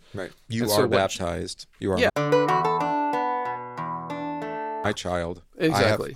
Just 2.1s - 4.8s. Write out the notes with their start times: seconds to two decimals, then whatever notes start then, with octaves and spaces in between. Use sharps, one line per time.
2.16 D3 D5
2.32 B4
2.48 E2 F#4
2.64 A4
2.80 D4
3.13 B3
3.45 B2
3.77 E2
4.10 D4
4.42 A3